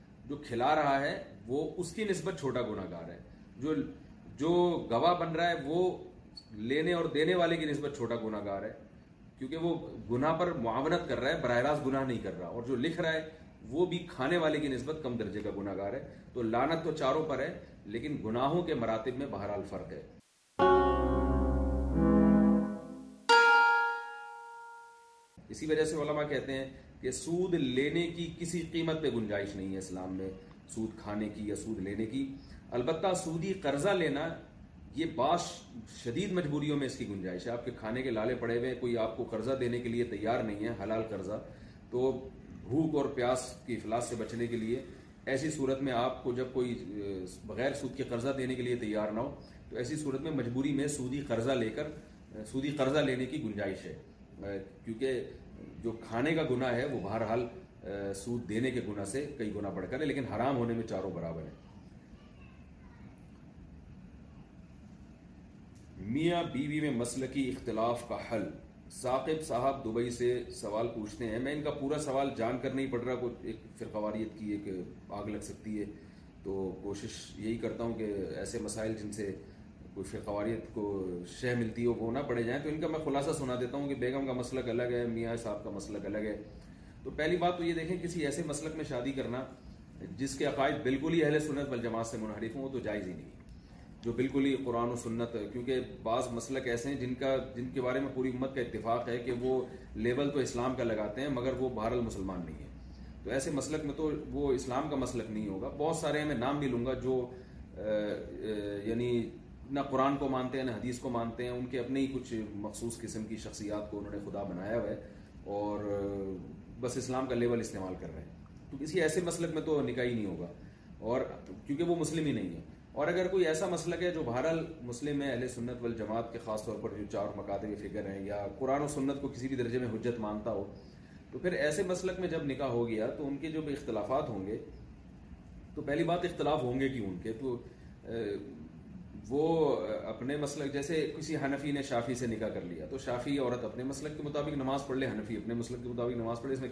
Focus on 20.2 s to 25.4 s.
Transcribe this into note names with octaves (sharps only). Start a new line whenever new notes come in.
C2 C3 C#4 F#4
E3 G#3 C4
A#4 G#5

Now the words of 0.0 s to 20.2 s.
جو کھلا رہا ہے وہ اس کی نسبت چھوٹا گناہ گار ہے جو جو گواہ بن رہا ہے وہ لینے اور دینے والے کی نسبت چھوٹا گناہ گار ہے کیونکہ وہ گناہ پر معاونت کر رہا ہے براہ راست گناہ نہیں کر رہا اور جو لکھ رہا ہے وہ بھی کھانے والے کی نسبت کم درجے کا گناہ گار ہے تو لانت تو چاروں پر ہے لیکن گناہوں کے مراتب میں بہرحال فرق ہے